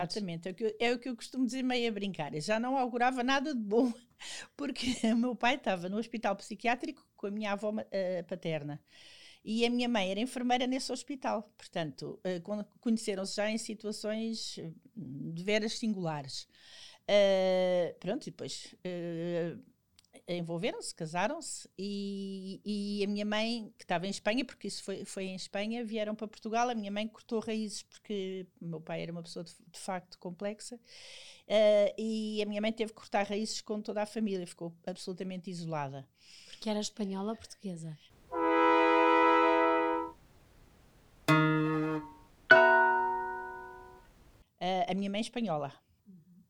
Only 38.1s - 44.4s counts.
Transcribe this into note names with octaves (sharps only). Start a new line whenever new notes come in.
E4 G#4 B4 E5 A#5 B5
D#3
B3 F#4 E5 A#5 F#6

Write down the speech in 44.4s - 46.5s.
Uh, a minha mãe é espanhola.